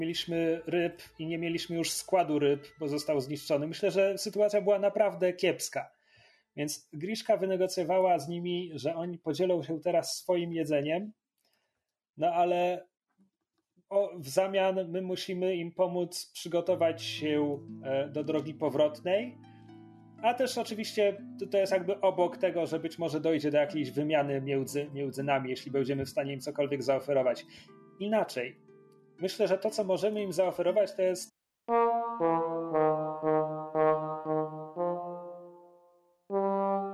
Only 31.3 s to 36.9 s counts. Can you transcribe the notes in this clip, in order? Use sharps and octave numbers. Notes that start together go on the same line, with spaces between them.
A#3
E3
D#3
D#3
D#3
D#3
F3
G3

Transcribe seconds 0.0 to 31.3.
mieliśmy ryb i nie mieliśmy już składu ryb, bo został zniszczony, myślę, że sytuacja była naprawdę kiepska. Więc Griszka wynegocjowała z nimi, że oni podzielą się teraz swoim jedzeniem, no ale o, w zamian my musimy im pomóc przygotować się e, do drogi powrotnej, a też oczywiście to, jest jakby obok tego, że być może dojdzie do jakiejś wymiany między, między nami, jeśli będziemy w stanie im cokolwiek zaoferować. Inaczej, myślę, że to, co możemy im zaoferować, to jest,